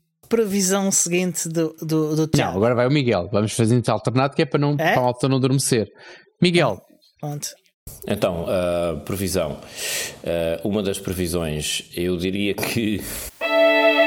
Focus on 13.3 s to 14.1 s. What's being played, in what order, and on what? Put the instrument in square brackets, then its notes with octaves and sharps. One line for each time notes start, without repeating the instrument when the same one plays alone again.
[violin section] D4 A4 E5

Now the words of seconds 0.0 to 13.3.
previsão seguinte do, do, do Não, Tiago. agora vai o Miguel. Vamos fazer isso alternado que é para não É? para a não adormecer. Miguel, Pronto. Então, a previsão. Ah, uma das previsões, eu diria que,